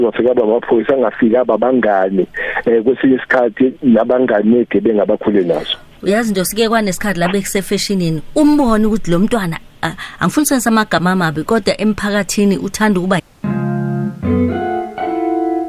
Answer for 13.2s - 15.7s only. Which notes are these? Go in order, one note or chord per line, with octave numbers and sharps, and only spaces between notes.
C#3 F3 G#3
F#2 B3 A4
A3 F4 G#4 F#5
E4 F4 A4 E5 F#5